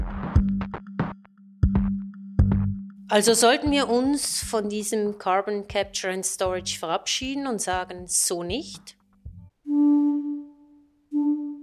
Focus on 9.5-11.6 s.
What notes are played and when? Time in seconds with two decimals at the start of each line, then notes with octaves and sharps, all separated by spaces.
9.66 D4
11.12 D4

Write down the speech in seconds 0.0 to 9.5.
Also sollten wir uns von diesem Carbon Capture and Storage verabschieden und sagen, so nicht?